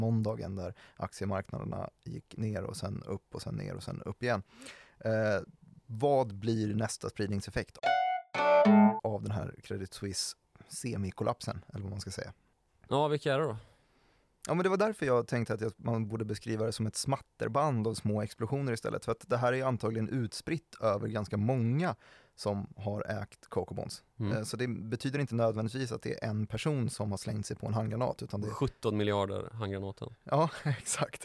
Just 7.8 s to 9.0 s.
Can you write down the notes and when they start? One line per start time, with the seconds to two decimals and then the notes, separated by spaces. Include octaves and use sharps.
7.83 F5 F#5
8.34 F#3 A3 D4
8.65 A2 G#3